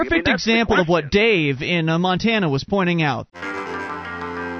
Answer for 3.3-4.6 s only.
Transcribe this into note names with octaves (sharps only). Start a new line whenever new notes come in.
F2
G2 A#3
G2
D3
F2
G2 G3
F2 D3
A#3
D3
G3